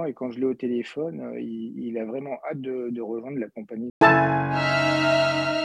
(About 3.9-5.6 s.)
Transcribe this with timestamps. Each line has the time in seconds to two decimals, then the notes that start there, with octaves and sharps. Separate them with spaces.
4.01 F#1 E4 A4 G#5 A5
4.55 D#4 E5 F6